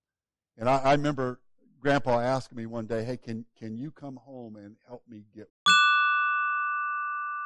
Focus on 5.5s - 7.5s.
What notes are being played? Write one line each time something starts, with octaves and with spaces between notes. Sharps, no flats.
D6 F#6 E7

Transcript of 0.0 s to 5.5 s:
And I, I remember grandpa asking me one day, Hey, can, can you come home and help me get